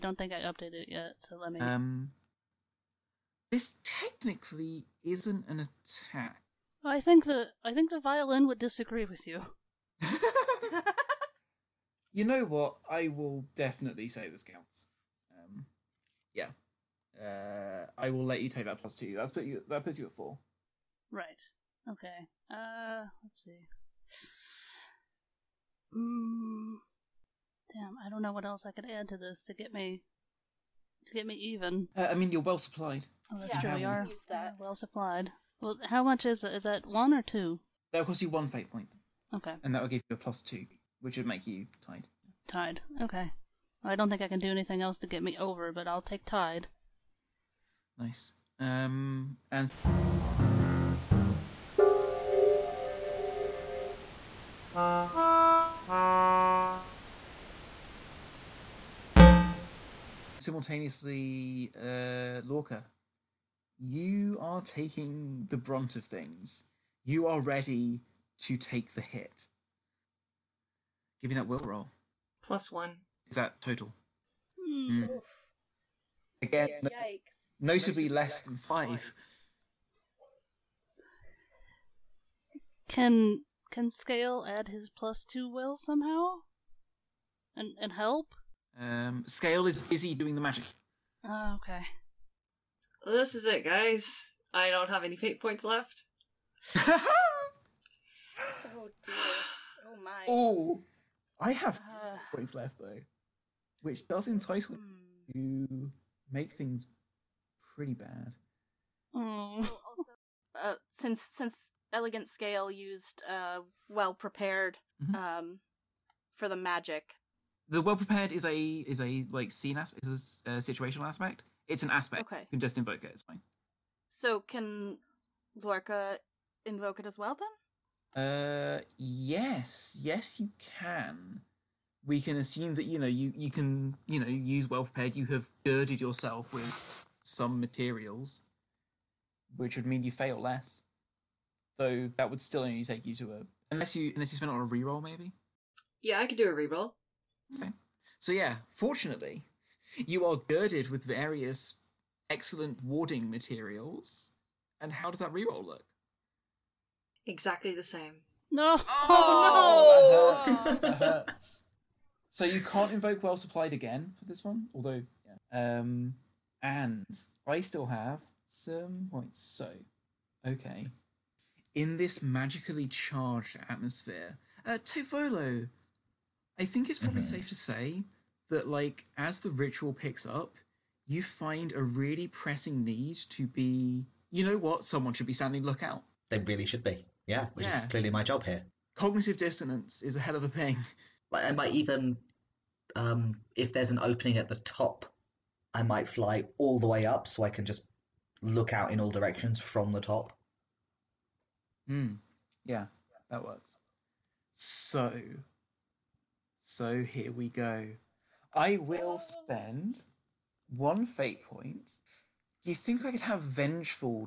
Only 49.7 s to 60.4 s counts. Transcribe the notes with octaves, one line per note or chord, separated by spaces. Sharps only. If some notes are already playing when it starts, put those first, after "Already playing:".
C#2 F#2 F3
A#1 D#2
G#2 C3 F3
E2 C3 F3
F2 A2 D#3 G3
G4 G#4 C5 D5 F5 F#5
F3
E4
F#3
B1 F3